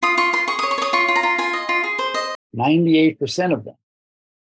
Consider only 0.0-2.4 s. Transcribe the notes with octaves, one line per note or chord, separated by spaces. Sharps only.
F4 D#6
F4 C#6
F4 C6
G#4 C#6
D#6
C#5
C#6
C#5 D#6
F4 C#6
F4
A#5
F4
F4 G#5
D#5
F4
G#4
C5
D#5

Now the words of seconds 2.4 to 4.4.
98% of them